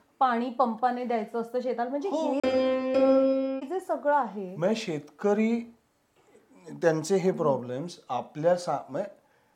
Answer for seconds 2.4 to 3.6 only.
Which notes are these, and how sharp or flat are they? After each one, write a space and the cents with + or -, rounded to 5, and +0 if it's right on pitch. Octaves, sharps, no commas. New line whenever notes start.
C4 -15
C4 +35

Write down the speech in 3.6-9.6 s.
जे सगळं आहे. मग शेतकरी त्यांचे हे प्रॉब्लेम्स आपल्या सा म्हणजे